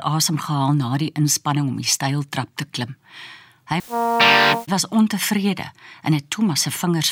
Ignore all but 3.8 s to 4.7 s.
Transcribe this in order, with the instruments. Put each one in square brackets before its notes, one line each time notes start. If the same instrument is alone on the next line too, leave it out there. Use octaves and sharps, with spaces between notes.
[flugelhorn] A#3
[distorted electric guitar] D3 G3